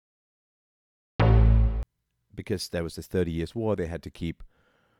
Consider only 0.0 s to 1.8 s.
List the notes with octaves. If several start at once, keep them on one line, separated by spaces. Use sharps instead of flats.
A1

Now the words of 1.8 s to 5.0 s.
because there was this 30 years war they had to keep